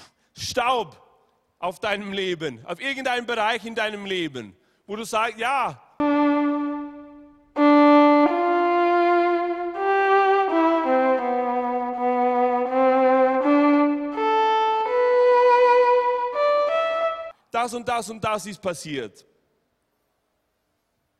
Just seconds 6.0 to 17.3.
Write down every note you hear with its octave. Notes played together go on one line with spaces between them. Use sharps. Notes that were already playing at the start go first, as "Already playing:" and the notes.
Already playing: D4
D4
F4
G4
E4
C4
B3
B3
C4
D4
A4
B4
D5
E5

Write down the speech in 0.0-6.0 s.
Staub auf deinem Leben, auf irgendeinem Bereich in deinem Leben, wo du sagst, ja,